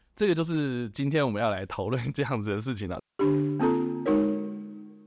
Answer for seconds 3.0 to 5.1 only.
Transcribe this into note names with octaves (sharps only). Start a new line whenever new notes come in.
D3 D4 G4
A#3 C4 F4 A4 A#5
G#3 D#4 F#4 A#4 C#5